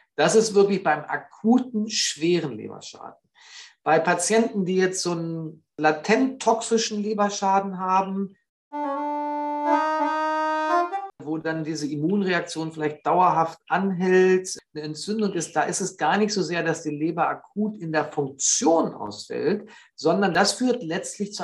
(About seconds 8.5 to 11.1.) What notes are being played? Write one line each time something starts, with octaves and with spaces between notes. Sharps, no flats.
D4
C#4
D4
E4
D#4
D4
D#4
F4
G4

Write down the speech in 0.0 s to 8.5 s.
Das ist wirklich beim akuten, schweren Leberschaden. Bei Patienten, die jetzt so einen latent toxischen Leberschaden haben,